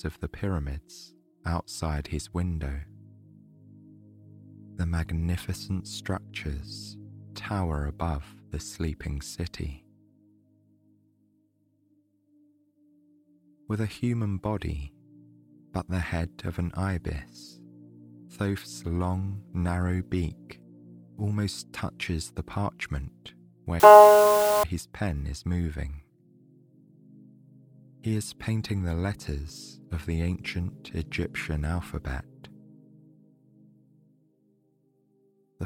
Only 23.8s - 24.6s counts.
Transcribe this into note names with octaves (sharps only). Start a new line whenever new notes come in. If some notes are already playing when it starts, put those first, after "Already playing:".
G#3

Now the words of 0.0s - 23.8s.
of the pyramids outside his window. The magnificent structures tower above the sleeping city. With a human body, but the head of an ibis, Thoth's long, narrow beak almost touches the parchment where